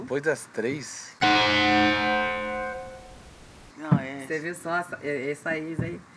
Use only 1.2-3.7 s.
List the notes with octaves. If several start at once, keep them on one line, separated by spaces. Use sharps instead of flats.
C5 F#5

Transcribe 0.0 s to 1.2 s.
depois das três.